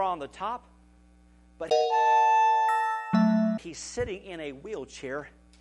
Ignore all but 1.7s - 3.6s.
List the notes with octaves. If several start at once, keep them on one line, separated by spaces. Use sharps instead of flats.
A#4 D#5 F#5
A5
E6 A#6
F#3 A3 E5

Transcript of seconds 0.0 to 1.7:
on the top, but